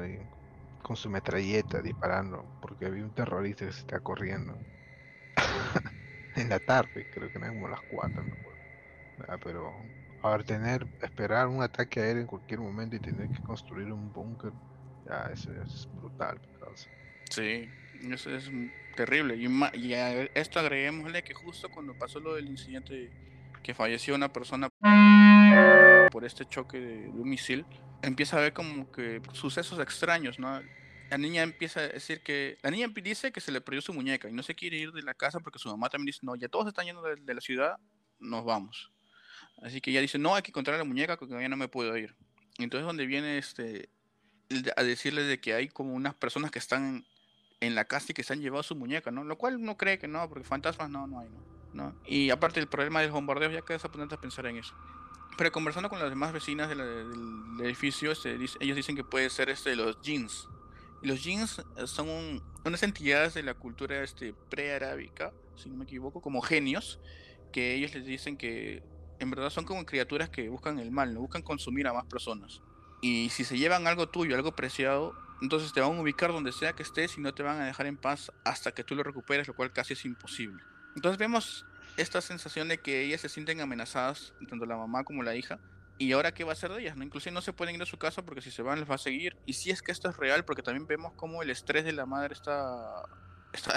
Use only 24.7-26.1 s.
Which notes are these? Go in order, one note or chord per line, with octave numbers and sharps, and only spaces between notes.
G#3
D2 D#3 C#5 D5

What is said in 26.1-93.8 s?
por este choque de, un misil, empieza a ver como que sucesos extraños, ¿no? La niña empieza a decir que. La niña dice que se le perdió su muñeca y no se quiere ir de la casa porque su mamá también dice: No, ya todos están yendo de, la ciudad, nos vamos. Así que ella dice: No, hay que encontrar la muñeca porque ya no me puedo ir. Entonces, donde viene este. A decirle de que hay como unas personas que están en la casa y que se han llevado su muñeca, ¿no? Lo cual uno cree que no, porque fantasmas no, no hay, ¿no? Y aparte el problema del bombardeo, ya quedas a poner a pensar en eso. Pero conversando con las demás vecinas del edificio, este, ellos dicen que puede ser este, los jeans. Los jeans son unas entidades de la cultura este, pre-arábica, si no me equivoco, como genios, que ellos les dicen que en verdad son como criaturas que buscan el mal, no buscan consumir a más personas. Y si se llevan algo tuyo, algo preciado, entonces te van a ubicar donde sea que estés y no te van a dejar en paz hasta que tú lo recuperes, lo cual casi es imposible. Entonces vemos esta sensación de que ellas se sienten amenazadas, tanto la mamá como la hija. Y ahora qué va a hacer de ellas, ¿no? Inclusive no se pueden ir a su casa porque si se van les va a seguir. Y si es que esto es real, porque también vemos cómo el estrés de la madre está, está